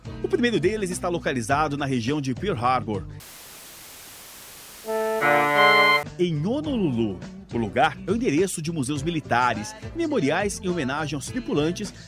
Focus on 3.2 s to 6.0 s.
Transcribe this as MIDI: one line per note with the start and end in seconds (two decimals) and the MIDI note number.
4.87 5.21 57
5.21 5.43 46
5.21 6.00 50
5.56 5.91 56
5.56 5.96 84